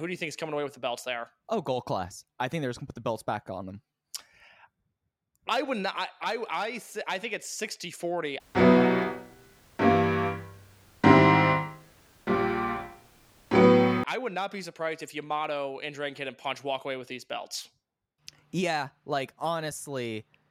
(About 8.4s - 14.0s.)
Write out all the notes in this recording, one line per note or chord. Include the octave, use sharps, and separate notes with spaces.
C2 B2 F#3 B3 E4
G2 E3 G3 A#3
G#2 D#3 G3 C4 E4
A#1 A#2 G3
A2 F#3 B3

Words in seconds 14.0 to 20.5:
I would not be surprised if Yamato and Dragon and Punch walk away with these belts. Yeah, like honestly,